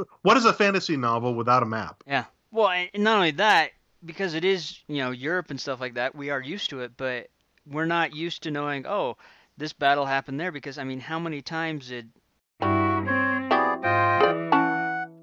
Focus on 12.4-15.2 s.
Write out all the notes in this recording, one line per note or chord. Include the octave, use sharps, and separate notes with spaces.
G2 G3 E4 F#4
C4 C5 C#5
F#3 B3 E4 G4 G#4 D5
G#2 F4 C5 D#5 G5
E3 G#4 D5
C#4 E4 F#5 A5